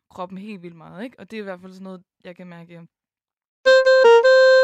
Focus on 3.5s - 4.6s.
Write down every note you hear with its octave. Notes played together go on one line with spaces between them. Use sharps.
C5
C5
A#4
C5